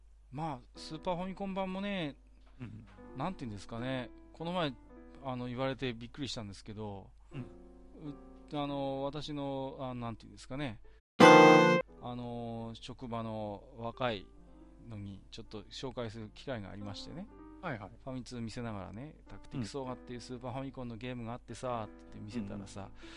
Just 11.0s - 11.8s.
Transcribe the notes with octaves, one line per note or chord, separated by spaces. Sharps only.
D3 D#3 F3 A#3 B4 C5 A5 F#6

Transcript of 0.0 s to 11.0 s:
まあ、スーパーファミコン版もね、うん、なんていうんですかね、この前、あの、言われてびっくりしたんですけど、うん、あの、私の、あなんていうんですかね、